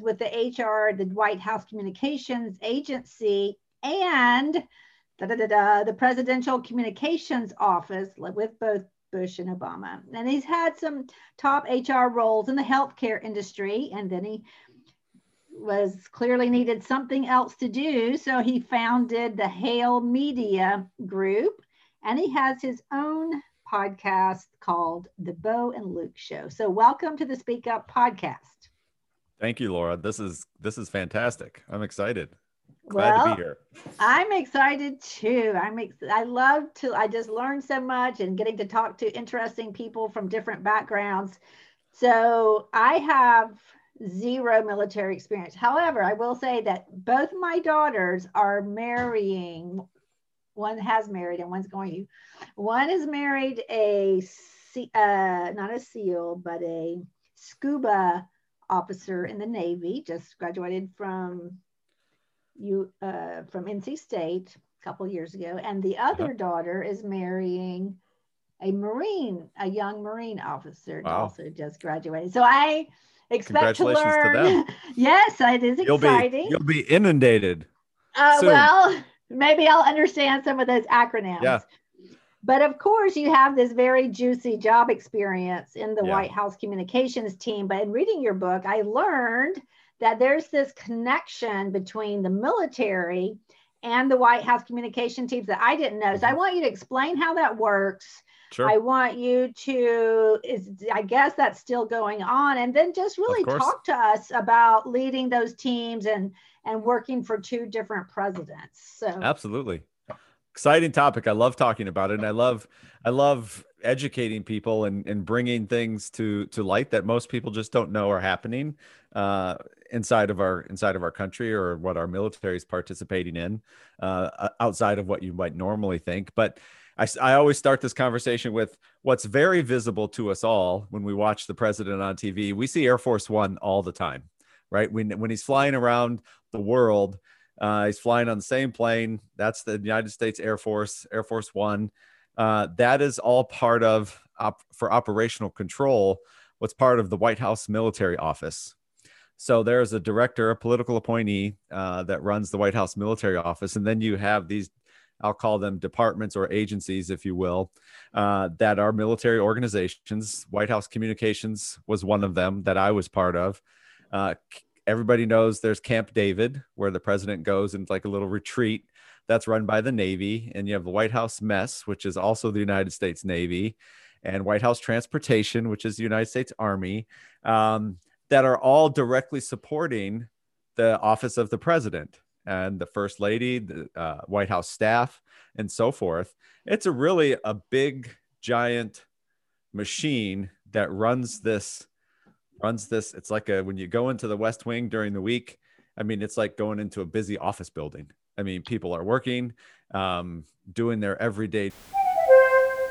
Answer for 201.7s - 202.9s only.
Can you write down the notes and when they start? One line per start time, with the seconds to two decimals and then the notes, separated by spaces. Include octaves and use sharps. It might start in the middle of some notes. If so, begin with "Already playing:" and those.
201.94 G5
202.05 F#5
202.16 E5
202.27 C5